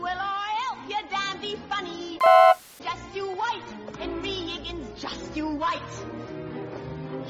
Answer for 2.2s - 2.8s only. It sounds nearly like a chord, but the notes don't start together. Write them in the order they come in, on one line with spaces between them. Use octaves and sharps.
C6 E5 F#5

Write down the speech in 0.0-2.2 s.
Will I help you, damn be funny?